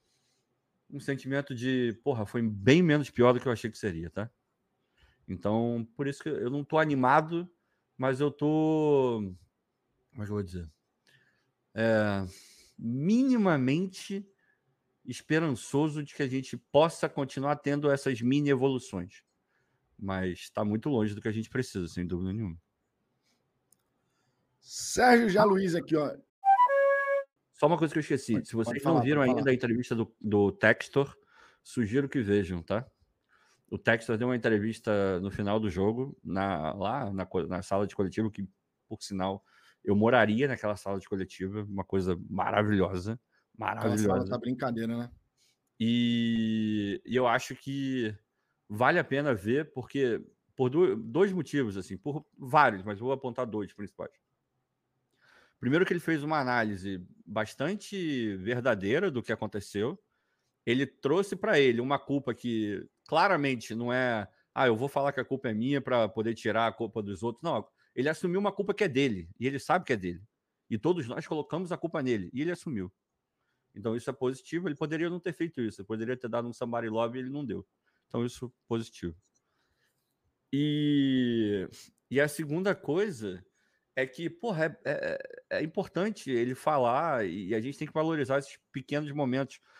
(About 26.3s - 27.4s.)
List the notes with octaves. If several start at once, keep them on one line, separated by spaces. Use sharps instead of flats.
G5
B5
C#5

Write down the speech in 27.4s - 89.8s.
Só uma coisa que eu esqueci. Pode, Se vocês falar, não viram ainda a entrevista do, do Textor, sugiro que vejam, tá? O Textor deu uma entrevista no final do jogo, na, lá na, na sala de coletivo, que, por sinal, eu moraria naquela sala de coletiva, uma coisa maravilhosa. Maravilhosa. Aquela sala tá brincadeira, né? E, e eu acho que vale a pena ver, porque por dois motivos, assim, por vários, mas vou apontar dois principais. Primeiro que ele fez uma análise bastante verdadeira do que aconteceu. Ele trouxe para ele uma culpa que claramente não é, ah, eu vou falar que a culpa é minha para poder tirar a culpa dos outros. Não, ele assumiu uma culpa que é dele e ele sabe que é dele. E todos nós colocamos a culpa nele e ele assumiu. Então isso é positivo. Ele poderia não ter feito isso. Ele poderia ter dado um somebody love e ele não deu. Então isso é positivo. E, e a segunda coisa é que, porra, é, é, é, importante ele falar e a gente tem que valorizar esses pequenos momentos.